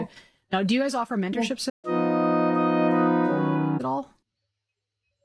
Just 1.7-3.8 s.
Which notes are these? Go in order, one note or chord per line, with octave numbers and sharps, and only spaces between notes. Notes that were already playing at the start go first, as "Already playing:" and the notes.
F3 B3 D#4 D#5
D#5
B4
D#3 F#3 C#4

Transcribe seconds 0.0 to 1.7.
you. Now, do you guys offer mentorships yeah.